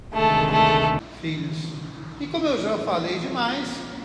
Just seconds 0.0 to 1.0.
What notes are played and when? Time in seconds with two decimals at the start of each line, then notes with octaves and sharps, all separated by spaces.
0.14 D2 C3 D#3 G#3 A3 A4
0.51 A3 A4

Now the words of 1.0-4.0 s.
E como eu já falei demais,